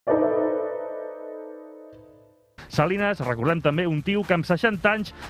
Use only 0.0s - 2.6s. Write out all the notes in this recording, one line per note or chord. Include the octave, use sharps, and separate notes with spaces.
D#4 A4 B4 C5 D5 E5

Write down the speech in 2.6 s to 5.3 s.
Salinas, recordem també, un tio que amb 60 anys